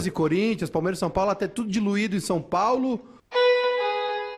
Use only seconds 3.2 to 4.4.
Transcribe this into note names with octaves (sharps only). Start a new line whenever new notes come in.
B4
G#4